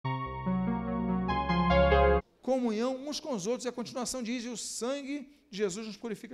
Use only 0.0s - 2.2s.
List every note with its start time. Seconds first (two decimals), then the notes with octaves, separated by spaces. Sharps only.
0.04 C3 A#5 C#6
0.25 C2
0.46 F#3
0.67 A#3
0.87 F#3
1.09 F#3
1.28 C#2 G#5 C6
1.49 F3 G#5 C6
1.70 C#2 C#5 F5
1.91 C#2 G#4 C5